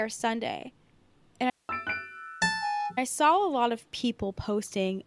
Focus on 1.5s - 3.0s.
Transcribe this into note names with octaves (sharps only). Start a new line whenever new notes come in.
E6 A6 D7
F#6 D7
A5
G#5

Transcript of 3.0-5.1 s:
I saw a lot of people posting